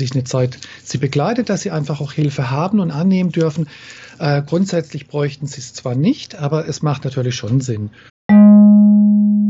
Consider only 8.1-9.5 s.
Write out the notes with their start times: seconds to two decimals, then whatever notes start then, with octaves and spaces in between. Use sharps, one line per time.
8.29 G#3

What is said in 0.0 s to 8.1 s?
ich eine Zeit sie begleite, dass sie einfach auch Hilfe haben und annehmen dürfen. Äh, grundsätzlich bräuchten sie es zwar nicht, aber es macht natürlich schon Sinn.